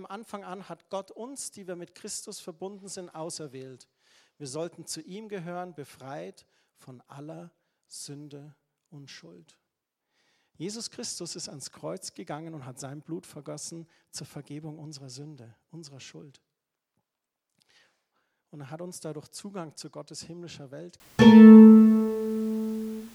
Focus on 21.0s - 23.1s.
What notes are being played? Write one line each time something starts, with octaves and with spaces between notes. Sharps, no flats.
A3 A#4